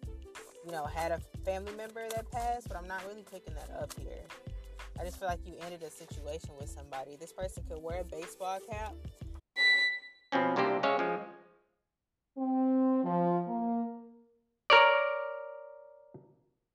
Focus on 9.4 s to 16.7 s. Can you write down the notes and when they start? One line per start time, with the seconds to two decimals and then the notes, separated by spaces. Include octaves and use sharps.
9.57 B6
10.32 B2 F3 C4 C#4
10.56 C2 C3 A#3 D4 G4 C5
10.83 G#3 C#4 C#5 E5 F5
10.99 F3 G#3
12.38 C4
13.04 F3
13.47 A#3
14.70 A#4 C#5 D5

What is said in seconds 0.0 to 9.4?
you know, had a family member that passed, but I'm not really picking that up here. I just feel like you ended a situation with somebody. This person could wear a baseball cap